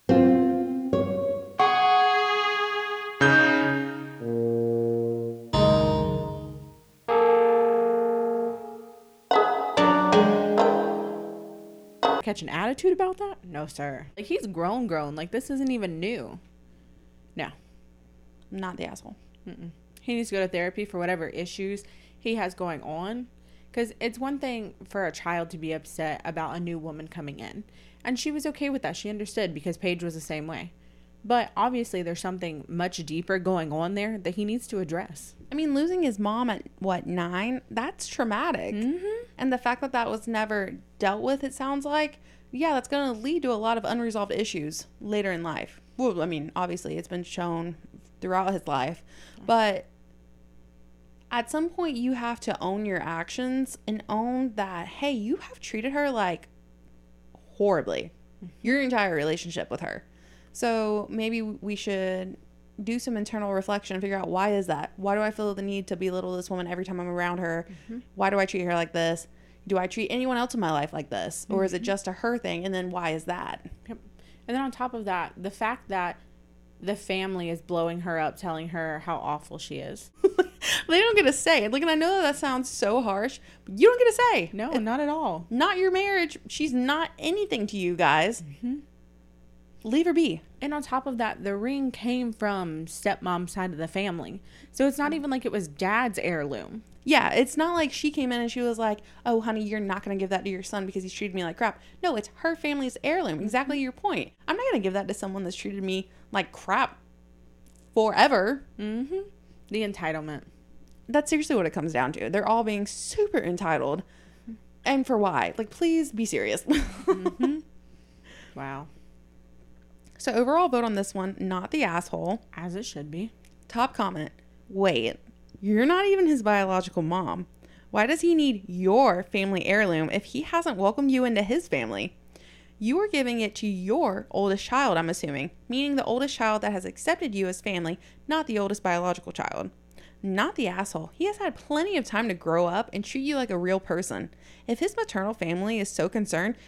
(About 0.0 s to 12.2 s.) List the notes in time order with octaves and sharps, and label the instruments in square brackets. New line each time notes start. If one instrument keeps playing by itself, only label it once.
[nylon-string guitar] C4 F4
C#5
[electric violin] G#4 [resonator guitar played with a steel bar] F#5 [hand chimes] C#6
[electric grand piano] C#3 G6 [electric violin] D#4
[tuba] A#2
[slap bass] F#1 C#2 G2 [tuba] D#3 [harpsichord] G#3 D#4
[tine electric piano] A#3 G#4 A4
[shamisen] G#4 E5 F#5
[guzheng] F#3 D4 [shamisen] D5
[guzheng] G#3 [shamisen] G5
[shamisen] E3 F4 G5
C#3 F#4